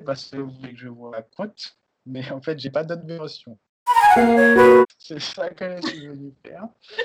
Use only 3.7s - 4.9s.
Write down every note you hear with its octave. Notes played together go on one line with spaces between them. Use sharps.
B5
A#5
G#5
F#5
A#3 F5
C#5
F#4 B4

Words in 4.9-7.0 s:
C'est ça que je suis venu faire.